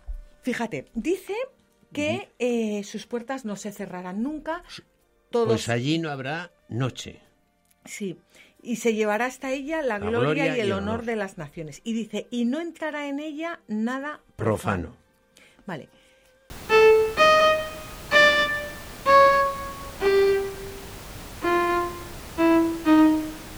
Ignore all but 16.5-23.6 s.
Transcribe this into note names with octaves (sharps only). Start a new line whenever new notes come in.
A4
D#5
D5
C#5
G4
F4
E4
D#4